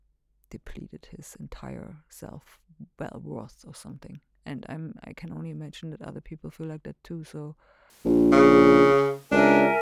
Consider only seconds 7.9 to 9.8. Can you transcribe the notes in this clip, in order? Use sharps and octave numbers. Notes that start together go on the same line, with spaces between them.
A#1
C#3
C#2 D4 A#4 E5 G#5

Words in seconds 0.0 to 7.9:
depleted his entire self well worth or something. And I'm I can only imagine that other people feel like that too. So